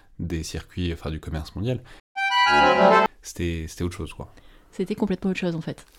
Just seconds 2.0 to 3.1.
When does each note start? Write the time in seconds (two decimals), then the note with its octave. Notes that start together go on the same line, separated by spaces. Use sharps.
2.17 G5
2.31 B5 F#6
2.46 D2 G#5 B5 F6
2.60 F#3 C4
2.77 G3 A3
2.90 A4 C5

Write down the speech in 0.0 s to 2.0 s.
des circuits, enfin du commerce mondial,